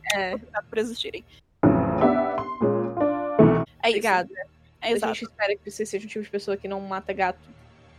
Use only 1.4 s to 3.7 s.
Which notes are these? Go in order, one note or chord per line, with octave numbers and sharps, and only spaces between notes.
A1 F2 C#3 F#3
B3 D4 G4 E5
C6
A#2 G#3 C#4
D4 F4
C2 B2 E3 A3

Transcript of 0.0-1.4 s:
É, Obrigado por existirem.